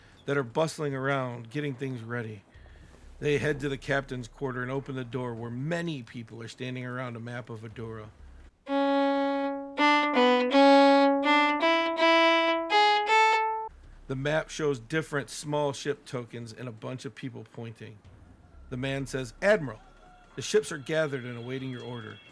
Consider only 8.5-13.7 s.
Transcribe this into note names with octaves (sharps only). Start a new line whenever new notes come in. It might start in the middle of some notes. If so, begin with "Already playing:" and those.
C#4
D4
B3
C#4
D4
E4
E4
G#4
A4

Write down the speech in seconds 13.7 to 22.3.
The map shows different small ship tokens and a bunch of people pointing. The man says, Admiral, the ships are gathered and awaiting your order.